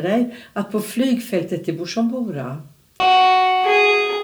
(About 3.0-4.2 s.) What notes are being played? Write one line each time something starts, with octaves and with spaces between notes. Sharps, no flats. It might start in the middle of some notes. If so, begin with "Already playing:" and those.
Already playing: F#4
G#4